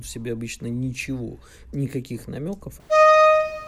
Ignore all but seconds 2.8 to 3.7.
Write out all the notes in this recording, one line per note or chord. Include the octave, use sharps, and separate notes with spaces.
D#5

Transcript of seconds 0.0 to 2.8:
в себе обычно ничего, никаких намеков,